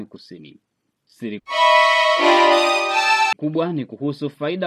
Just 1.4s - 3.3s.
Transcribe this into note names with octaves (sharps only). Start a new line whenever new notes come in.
D#5 E5 B5 C#6
D4 F4 G4 D#5 B5
G4 D#6
G5 A5 E6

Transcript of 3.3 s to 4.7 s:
kubwa ni kuhusu faida